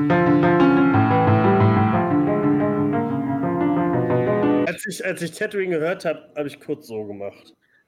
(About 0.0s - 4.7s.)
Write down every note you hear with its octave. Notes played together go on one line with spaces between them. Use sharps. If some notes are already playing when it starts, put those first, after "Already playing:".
Already playing: D3
F3
D3
F3
C#4
C#4
A2
E3
A2
G3
A2
A2
F3
D3
G#3
D3
G#3
D3
A#3
C#3
C#3
F3
D4
F3
B2
B2
G#3
D4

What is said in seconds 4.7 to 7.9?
als, ich, als ich Tatooine gehört habe, habe ich kurz so gemacht.